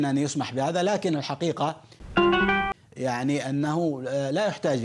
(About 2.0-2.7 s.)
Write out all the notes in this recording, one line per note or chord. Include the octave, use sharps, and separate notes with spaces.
G3 F4 F5
F#4 F#5
G3
G4 G5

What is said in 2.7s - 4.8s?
يعني أنه لا يحتاج